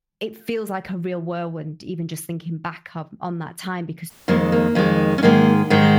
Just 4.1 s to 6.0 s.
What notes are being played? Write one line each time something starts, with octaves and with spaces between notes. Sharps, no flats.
F2 D#3 G#3 A#3
A#3
F2 D#3 G#3
C#4
G#2 D#3 G#3 A#3
G#2 D#3 G#3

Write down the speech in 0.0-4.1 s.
it feels like a real whirlwind even just thinking back on, on that time because